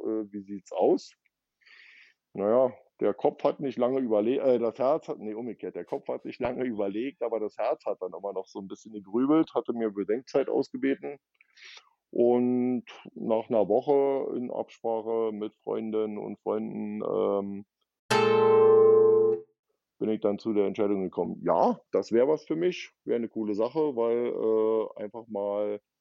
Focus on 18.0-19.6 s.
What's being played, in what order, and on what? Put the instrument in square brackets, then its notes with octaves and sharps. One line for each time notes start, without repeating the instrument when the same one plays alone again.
[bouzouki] A#2 G#3 A4 G5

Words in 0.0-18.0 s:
Äh, wie sieht's aus? Naja, der Kopf hat nicht lange überlegt, äh, das Herz hat, nee, umgekehrt, der Kopf hat nicht lange überlegt, aber das Herz hat dann immer noch so ein bisschen gegrübelt, hatte mir Bedenkzeit ausgebeten. Und nach einer Woche in Absprache mit Freundinnen und Freunden ähm,